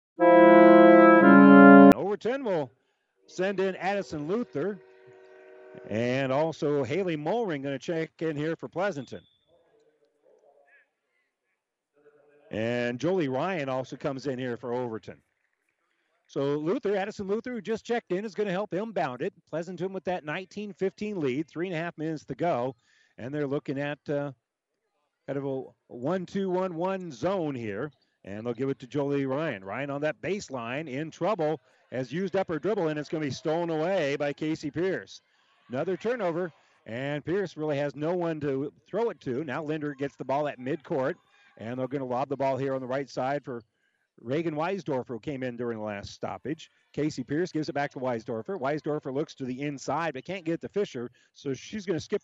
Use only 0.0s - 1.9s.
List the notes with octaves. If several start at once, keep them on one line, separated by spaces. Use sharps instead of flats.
F3 G#3 E4
C#3 G3 C#4 F4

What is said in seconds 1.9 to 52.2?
Overton will send in Addison Luther, and also Haley Mulring going to check in here for Pleasanton. And Jolie Ryan also comes in here for Overton. So Luther, Addison Luther, who just checked in, is going to help inbound it. Pleasanton with that 19-15 lead, three and a half minutes to go, and they're looking at uh, kind of a one-two-one-one zone here. And they'll give it to Jolie Ryan. Ryan on that baseline in trouble, has used up her dribble, and it's going to be stolen away by Casey Pierce. Another turnover, and Pierce really has no one to throw it to. Now Linder gets the ball at midcourt, and they're going to lob the ball here on the right side for Reagan Weisdorfer, came in during the last stoppage. Casey Pierce gives it back to Weisdorfer. Weisdorfer looks to the inside, but can't get to Fisher, so she's going to skip